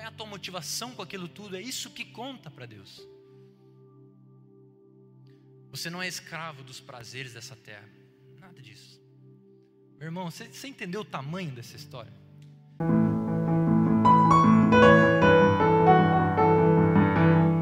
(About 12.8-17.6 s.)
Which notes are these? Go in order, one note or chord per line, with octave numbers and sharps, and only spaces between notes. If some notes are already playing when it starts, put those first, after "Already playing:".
Already playing: E3
A2
A2
E3
E3
A2
A2
E3 B5
E3
C#6
A2
A2
B4
E3 C#5
E3
G2 B4
G2
E3 A4
E3
F#4
G2
F#4
G2
E3 A4
E3
G2
G2
E3
E3